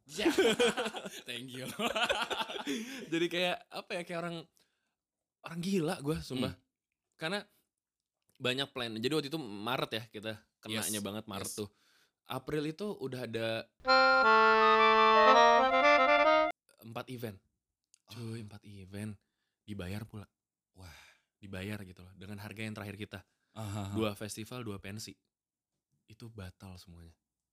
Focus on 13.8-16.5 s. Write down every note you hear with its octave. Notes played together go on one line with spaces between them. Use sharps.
C4 F6
A3
D6
D#6
D6
D6
D#5
C4
A#3 D#5
C4 G5
C4 F5
D4
C4
D4
D4
D#4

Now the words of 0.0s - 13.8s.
ya thank you Jadi kayak apa ya? Kayak orang orang gila gue, sumpah. Hmm. Karena banyak plan. Jadi waktu itu Maret ya kita kenanya Yes, banget Maret yes. tuh. April itu udah ada